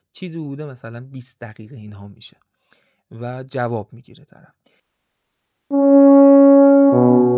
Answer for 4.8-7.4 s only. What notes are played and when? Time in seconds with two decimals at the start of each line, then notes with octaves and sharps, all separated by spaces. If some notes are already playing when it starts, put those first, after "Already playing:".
5.73 C#4
6.92 B2